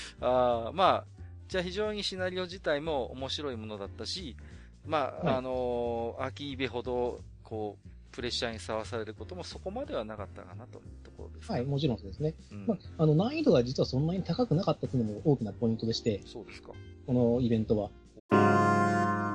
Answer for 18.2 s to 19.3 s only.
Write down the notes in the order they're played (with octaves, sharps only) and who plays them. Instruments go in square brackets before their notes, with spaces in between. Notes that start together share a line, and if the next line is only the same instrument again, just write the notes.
[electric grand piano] G#2 [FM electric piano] C#3 F#3 G3 [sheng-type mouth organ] F4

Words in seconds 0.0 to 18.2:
ああ、まあ、じゃあ非常にシナリオ自体も面白いものだったし、まあ、はい、あのー、秋イベほど、こう、プレッシャーにさらされることもそこまではなかったかなというところです、ね、はい、もちろんそうですね。うん、まあ、あの、難易度が実はそんなに高くなかったというのも大きなポイントでして、そうですか。このイベントは。